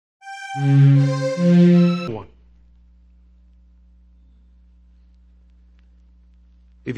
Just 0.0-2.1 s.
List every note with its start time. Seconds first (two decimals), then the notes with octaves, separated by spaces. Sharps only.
0.20 G5
0.54 C#3
0.93 C5
1.35 F3
1.69 E6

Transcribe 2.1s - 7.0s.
one. If